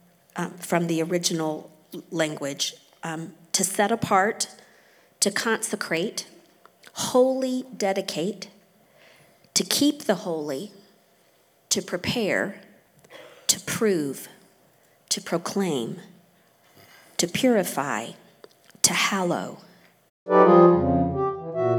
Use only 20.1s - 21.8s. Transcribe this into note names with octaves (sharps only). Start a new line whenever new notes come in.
F#3 D#4 G4 A4 B4 D5
F3 G3 F4 G#4
F2 C#3
G4
E3
A#2 F#4 E5